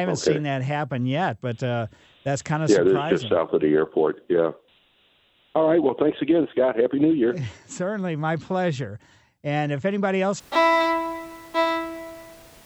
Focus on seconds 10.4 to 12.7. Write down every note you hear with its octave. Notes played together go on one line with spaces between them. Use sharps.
E4
E4